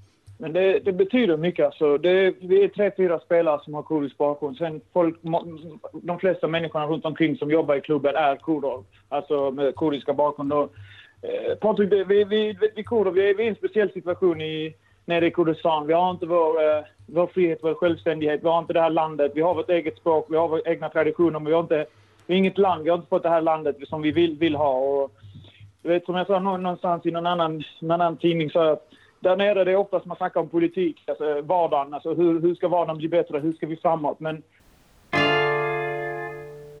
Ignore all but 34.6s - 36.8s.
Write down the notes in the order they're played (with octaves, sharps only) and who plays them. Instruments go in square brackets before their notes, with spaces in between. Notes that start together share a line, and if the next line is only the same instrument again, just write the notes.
[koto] D3 E5 F5 [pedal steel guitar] F4 G#4 D5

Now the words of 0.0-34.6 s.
Men det, det, betyder mycket. Alltså. Det, vi är tre, fyra spelare som har kurdisk bakgrund. Sen folk, de flesta människorna runt omkring som jobbar i klubben är kurder. Alltså med kurdiska bakgrund. Och, eh, Patrik, vi, vi, vi, kurder, vi är, vi är i en speciell situation i, nere i Kurdistan. Vi har inte vår, eh, vår frihet, vår självständighet. Vi har inte det här landet. Vi har vårt eget språk, vi har våra egna traditioner. Men vi har inte, vi är inget land. Vi har inte fått det här landet som vi vill, vill ha. Och, du vet, som jag sa någonstans i någon annan, någon annan tidning, så att där nere det är oftast man snackar om politik, alltså eh, vardagen. Alltså hur, hur ska vardagen bli bättre? Hur ska vi framåt? Men